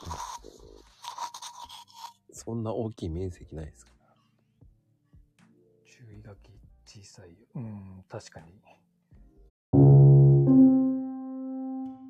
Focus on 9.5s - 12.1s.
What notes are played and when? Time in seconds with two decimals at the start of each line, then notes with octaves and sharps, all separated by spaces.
9.73 C#2
10.47 C4